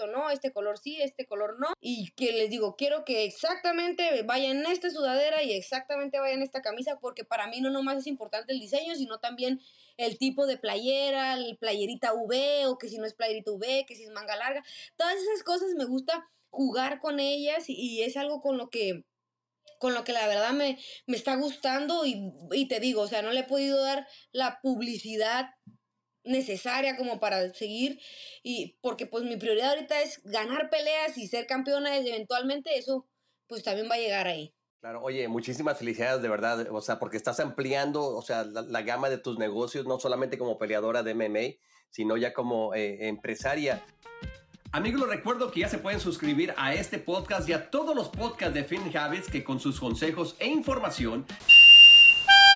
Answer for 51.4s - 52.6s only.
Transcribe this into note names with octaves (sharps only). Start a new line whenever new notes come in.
F7
G5